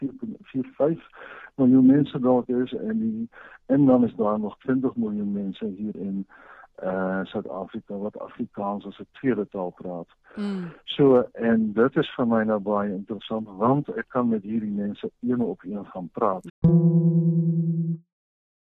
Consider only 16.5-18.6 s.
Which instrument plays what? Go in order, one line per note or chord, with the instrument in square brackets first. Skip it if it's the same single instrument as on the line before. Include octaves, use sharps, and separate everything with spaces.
[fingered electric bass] E3 F3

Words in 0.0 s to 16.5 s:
4 5 miljoen mense dalk is en die en dan is daar nog 20 miljoen mense hier in uh Suid-Afrika wat Afrikaans as 'n tweede taal praat. Mm. So en dit is vir my nou baie interessant want ek kan met hierdie mense een op een gaan praat.